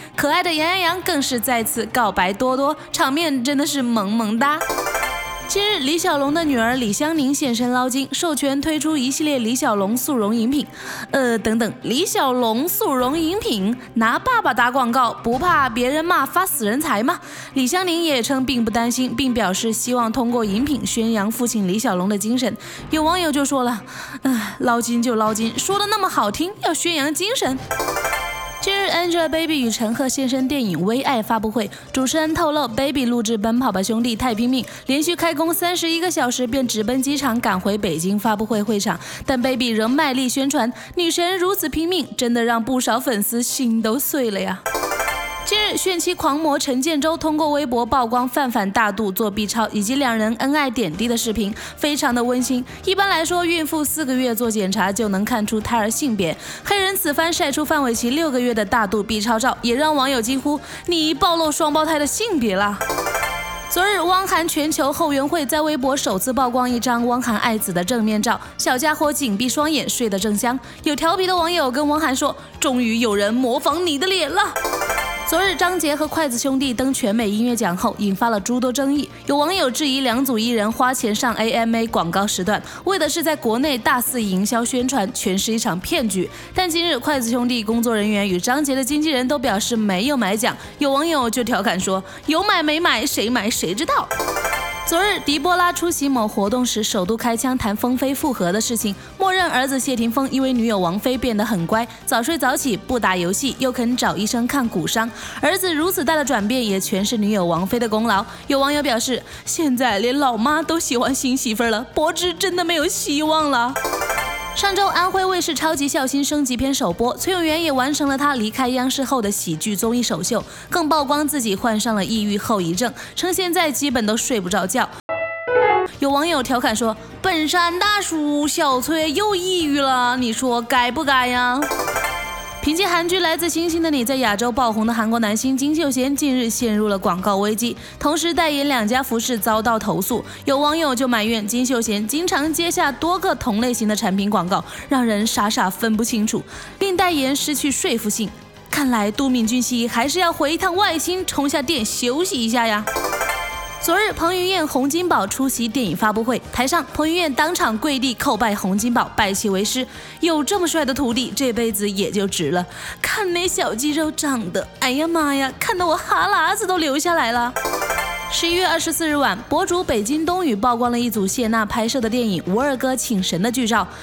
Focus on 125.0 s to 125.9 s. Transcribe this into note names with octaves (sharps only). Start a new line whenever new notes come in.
E5
B4
A4
G#4
F#4